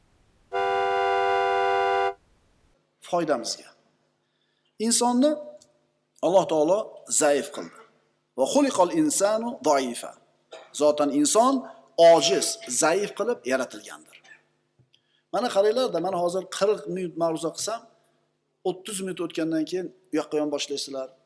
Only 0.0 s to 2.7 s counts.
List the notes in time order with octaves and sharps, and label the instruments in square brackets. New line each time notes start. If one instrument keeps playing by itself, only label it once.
[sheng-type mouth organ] G4 B4 F5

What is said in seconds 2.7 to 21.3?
foydamizga. Insonni Alloh taolo zaif qildi. Va xuliqol insanu doifa. Zotan inson ojiz, zaif qilib yaratilgandir. Mana qaranglarda mana hozir 40 minut ma'ruza qilsam, 30 minut o'tgandan keyin u yoqqa yon boshlaysizlar,